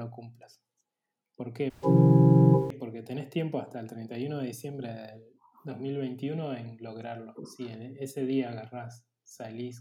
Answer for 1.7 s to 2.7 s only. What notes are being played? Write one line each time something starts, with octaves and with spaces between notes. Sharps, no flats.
C3 D#3 F3 C#4 E4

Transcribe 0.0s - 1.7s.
lo cumplas. ¿Por qué?